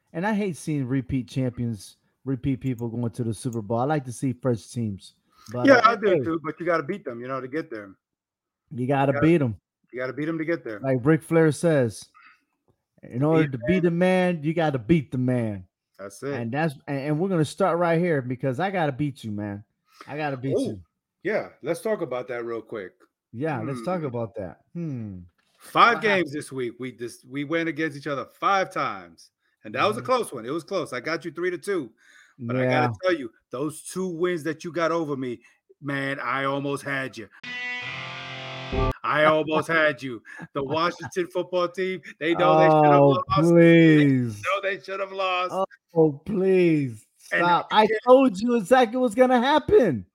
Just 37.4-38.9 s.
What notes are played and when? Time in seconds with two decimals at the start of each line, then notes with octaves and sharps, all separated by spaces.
37.44 B3
37.82 C3 F3
38.72 D#1 A3 C4 G4 A5 D6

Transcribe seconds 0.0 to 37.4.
and I hate seeing repeat champions, repeat people going to the Super Bowl. I like to see first teams. But yeah, I, I do too. But you got to beat them, you know, to get there. You got to beat them. You got to beat him to get there. Like Ric Flair says, in order beat to beat the man, you got to beat the man. That's it. And that's and we're gonna start right here because I got to beat you, man. I gotta beat Ooh, you. Yeah, let's talk about that real quick. Yeah, hmm. let's talk hmm. about that. Hmm. Five games this week. We just we went against each other five times, and that mm-hmm. was a mm-hmm. close one. It was close. I got you three to two, but yeah. I gotta tell you, those two wins that you got over me, man, I almost had you.